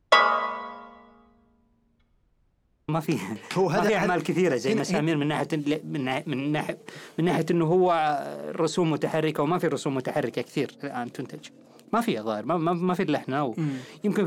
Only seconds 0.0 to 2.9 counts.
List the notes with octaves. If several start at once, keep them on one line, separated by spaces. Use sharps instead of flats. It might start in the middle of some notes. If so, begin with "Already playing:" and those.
G#3 A#3 B5 C#6